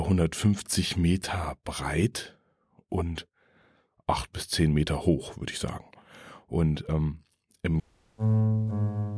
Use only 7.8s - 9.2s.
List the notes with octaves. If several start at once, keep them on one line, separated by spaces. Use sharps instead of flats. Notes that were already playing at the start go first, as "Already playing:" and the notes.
A2
G#2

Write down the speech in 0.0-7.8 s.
150 Meter breit und acht bis zehn Meter hoch, würde ich sagen. Und ähm, im